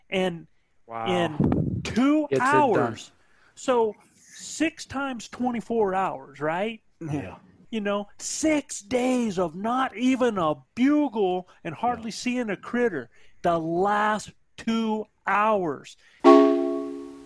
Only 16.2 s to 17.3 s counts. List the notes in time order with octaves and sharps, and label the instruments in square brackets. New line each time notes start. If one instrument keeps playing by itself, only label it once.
[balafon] C#4 F4 G#4 E5 G5 C#6